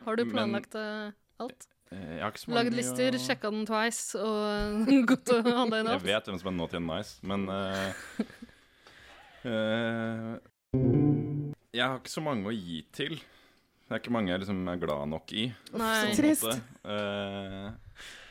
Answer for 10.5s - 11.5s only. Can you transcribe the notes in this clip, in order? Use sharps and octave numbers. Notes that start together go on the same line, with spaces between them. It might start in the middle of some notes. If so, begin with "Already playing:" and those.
C3
A#2
D3